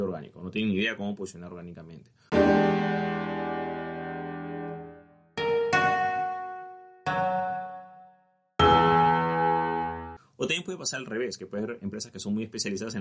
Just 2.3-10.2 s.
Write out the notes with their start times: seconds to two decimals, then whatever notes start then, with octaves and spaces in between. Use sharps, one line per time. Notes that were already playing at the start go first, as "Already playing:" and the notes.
2.32 E2 G#3 D4 G4
5.37 A#4
5.73 F#4
7.06 F#3
8.59 E2 G#4 E6 G7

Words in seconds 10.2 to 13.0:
O también puede pasar al revés, que puede haber empresas que son muy especializadas en